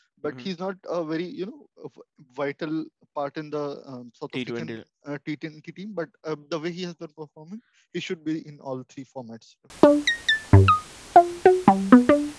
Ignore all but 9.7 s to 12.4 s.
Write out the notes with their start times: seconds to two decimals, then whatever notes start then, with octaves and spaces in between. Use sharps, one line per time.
9.83 D4
10.07 A#6
10.29 A6
10.53 G2
10.68 D#6
11.16 F4
11.46 F#4
11.68 G3
11.92 B3
12.09 D4